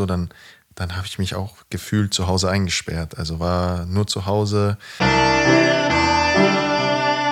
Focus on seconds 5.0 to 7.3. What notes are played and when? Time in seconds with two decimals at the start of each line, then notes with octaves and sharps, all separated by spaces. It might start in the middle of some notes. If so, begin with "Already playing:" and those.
5.01 C2 D4
5.45 C3 E3
5.90 E2 D4
6.34 D3 G3 E4 G4
6.78 C3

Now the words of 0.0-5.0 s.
so, dann, dann habe ich mich auch gefühlt zu Hause eingesperrt. Also war nur zu Hause,